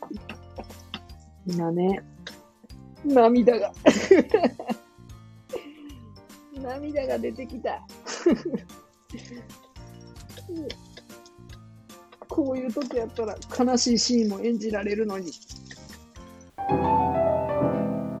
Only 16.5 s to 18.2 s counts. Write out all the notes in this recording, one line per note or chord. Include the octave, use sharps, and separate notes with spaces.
G5
F2 C3 E3 G3 G#5
A5
F#5
E5
D#5
D5
C3 E3 G#3 C4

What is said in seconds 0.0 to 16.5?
今ね、涙が。涙が出てきた。こういう時やったら悲しいシーンも演じられるのに。